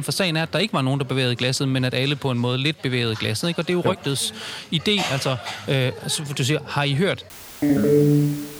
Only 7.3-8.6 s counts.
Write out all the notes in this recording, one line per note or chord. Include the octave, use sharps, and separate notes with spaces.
D3
C#3
G#2
D3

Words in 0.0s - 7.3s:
For sagen er, at der ikke var nogen, der bevægede glasset, men at alle på en måde lidt bevægede glasset. Ikke? Og det er jo rygtets idé. Altså, øh, altså, du siger, har I hørt?